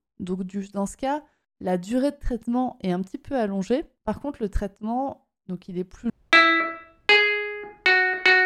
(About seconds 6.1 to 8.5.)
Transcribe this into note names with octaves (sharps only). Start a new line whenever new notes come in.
E4
G#4
F#4
F#4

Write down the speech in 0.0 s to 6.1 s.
Donc dans ce cas, la durée de traitement est un petit peu allongée. Par contre, le traitement, donc il est plus